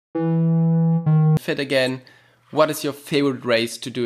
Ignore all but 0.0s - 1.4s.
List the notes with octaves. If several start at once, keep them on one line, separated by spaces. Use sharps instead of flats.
E3
D#3